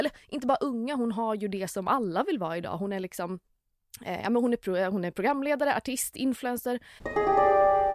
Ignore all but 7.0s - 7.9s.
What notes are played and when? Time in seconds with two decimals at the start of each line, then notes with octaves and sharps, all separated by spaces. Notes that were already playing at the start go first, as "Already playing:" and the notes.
7.06 D#5
7.16 G#4
7.27 G4
7.37 D5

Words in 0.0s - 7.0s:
Eller inte bara unga, hon har ju det som alla vill vara idag. Hon är liksom eh, ja, men hon, är pro, hon är programledare, artist, influencer,